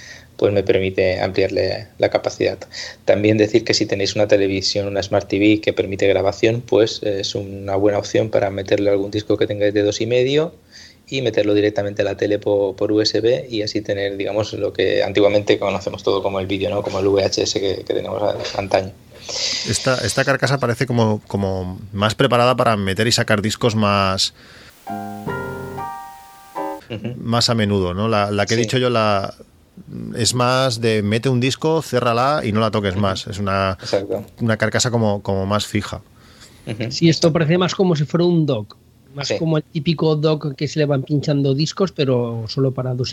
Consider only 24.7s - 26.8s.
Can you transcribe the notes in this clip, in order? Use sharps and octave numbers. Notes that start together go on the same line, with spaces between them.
G#2 F5 G5
F#1 C3 A#4 B5 F6 A#6
G5 A#5 D6
D#4 G4 C#5 G5 A5 B5